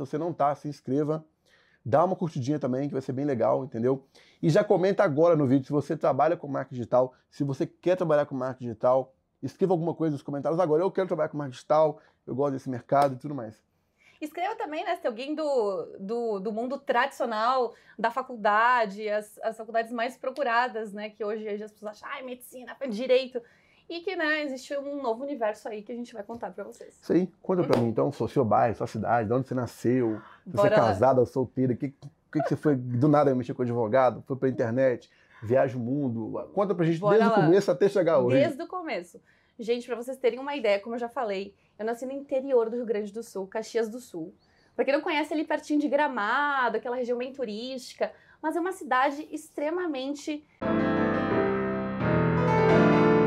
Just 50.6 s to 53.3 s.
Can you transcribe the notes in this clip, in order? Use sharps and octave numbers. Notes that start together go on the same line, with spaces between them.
G1 G2 E3 A3 C4 E4
C4 E4
B3 D4
C4
C2 C3 G3
F1 E2 B2
B4
A4
G4
B1 A2 E3 A3 D4 F4
F4 A4